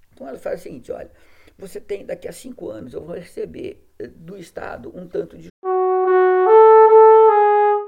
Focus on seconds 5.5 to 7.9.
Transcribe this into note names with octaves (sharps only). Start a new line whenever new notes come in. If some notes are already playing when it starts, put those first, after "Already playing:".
F#4
F#4
A4
A4
G#4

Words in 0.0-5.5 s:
Então ela faz o seguinte: olha, você tem daqui a cinco anos, eu vou receber eh, do Estado um tanto de